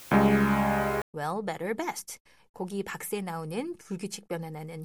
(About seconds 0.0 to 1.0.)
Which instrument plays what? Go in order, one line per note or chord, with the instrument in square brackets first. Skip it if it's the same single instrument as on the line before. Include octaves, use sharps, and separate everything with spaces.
[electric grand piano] C#2 G3 G#3